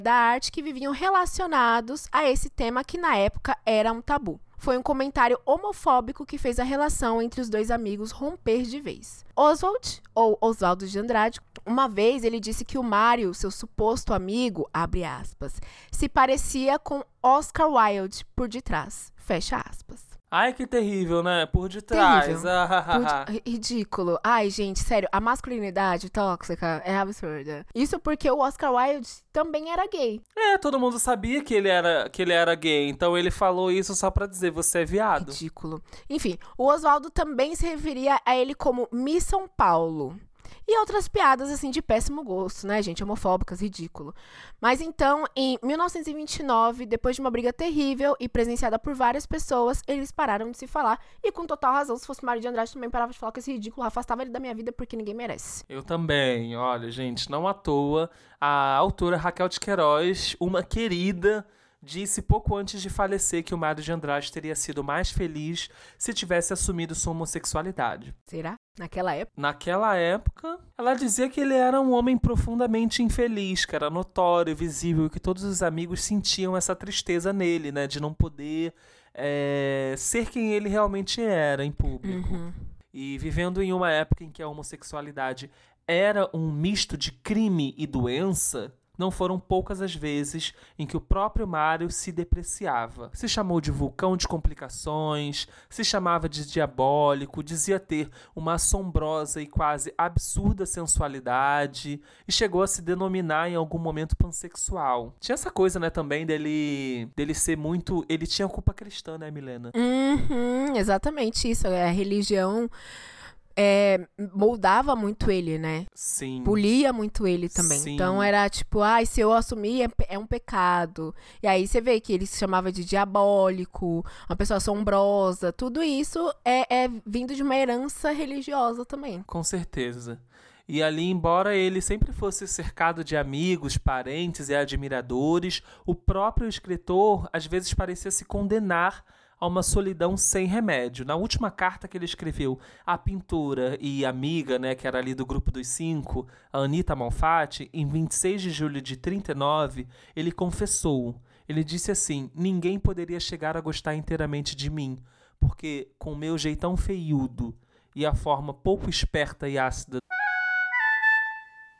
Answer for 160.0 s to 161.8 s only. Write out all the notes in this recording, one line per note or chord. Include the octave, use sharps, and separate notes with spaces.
F#5
G#5
F#5
B5
A5
A5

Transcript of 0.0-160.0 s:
da arte que viviam relacionados a esse tema que na época era um tabu foi um comentário homofóbico que fez a relação entre os dois amigos romper de vez. Oswald, ou Oswaldo de Andrade, uma vez ele disse que o Mário, seu suposto amigo, abre aspas, se parecia com Oscar Wilde por detrás, fecha aspas. Ai, que terrível, né? Por detrás. Ah, Por de... Ridículo. Ai, gente, sério, a masculinidade tóxica é absurda. Isso porque o Oscar Wilde também era gay. É, todo mundo sabia que ele era, que ele era gay, então ele falou isso só pra dizer você é viado. Ridículo. Enfim, o Oswaldo também se referia a ele como Miss São Paulo. E outras piadas, assim, de péssimo gosto, né, gente? Homofóbicas, ridículo. Mas então, em 1929, depois de uma briga terrível e presenciada por várias pessoas, eles pararam de se falar. E com total razão, se fosse Mário de Andrade, também parava de falar com esse ridículo, afastava ele da minha vida porque ninguém merece. Eu também. Olha, gente, não à toa, a autora Raquel de Queiroz, uma querida disse pouco antes de falecer que o Mário de Andrade teria sido mais feliz se tivesse assumido sua homossexualidade. Será? Naquela época? Naquela época, ela dizia que ele era um homem profundamente infeliz, que era notório, visível, que todos os amigos sentiam essa tristeza nele, né? De não poder é, ser quem ele realmente era em público. Uhum. E vivendo em uma época em que a homossexualidade era um misto de crime e doença, não foram poucas as vezes em que o próprio Mário se depreciava. Se chamou de vulcão de complicações, se chamava de diabólico, dizia ter uma assombrosa e quase absurda sensualidade e chegou a se denominar em algum momento pansexual. Tinha essa coisa, né, também dele dele ser muito, ele tinha culpa cristã, né, Milena? Uhum, exatamente isso, é a religião é, moldava muito ele, né? Sim. Polia muito ele também. Sim. Então era tipo, ai, ah, se eu assumir é, é, um pecado. E aí você vê que ele se chamava de diabólico, uma pessoa assombrosa. Tudo isso é, é vindo de uma herança religiosa também. Com certeza. E ali, embora ele sempre fosse cercado de amigos, parentes e admiradores, o próprio escritor às vezes parecia se condenar a uma solidão sem remédio. Na última carta que ele escreveu à pintora e amiga, né, que era ali do grupo dos cinco, a Anita Malfatti, em 26 de julho de 39, ele confessou. Ele disse assim: Ninguém poderia chegar a gostar inteiramente de mim, porque com meu jeitão feiudo e a forma pouco esperta e ácida